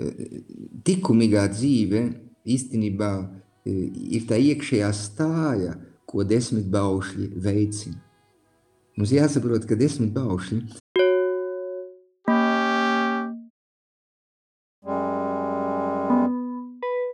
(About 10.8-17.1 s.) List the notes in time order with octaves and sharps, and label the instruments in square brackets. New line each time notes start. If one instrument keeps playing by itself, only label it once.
[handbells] F#4 C#5
[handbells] A#3 [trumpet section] C#4 G4
[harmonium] F#2 G3 G#3
[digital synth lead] B3
B4